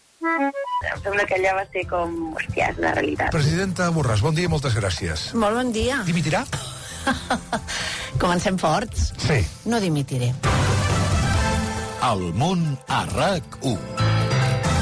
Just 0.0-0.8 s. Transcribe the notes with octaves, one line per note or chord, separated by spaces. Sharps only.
E4
C#4
C#5
B5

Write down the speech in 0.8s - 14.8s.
Em sembla que allà va ser com, hòstia, és una realitat. Presidenta Borràs, bon dia i moltes gràcies. Molt bon dia. Dimitirà? Comencem forts. Sí. No dimitiré. El món a RAC1.